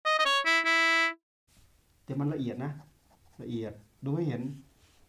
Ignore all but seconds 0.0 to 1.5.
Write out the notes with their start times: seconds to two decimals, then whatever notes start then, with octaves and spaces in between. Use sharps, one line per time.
0.06 D#5
0.19 D#5
0.26 C#5
0.46 E4
0.65 E4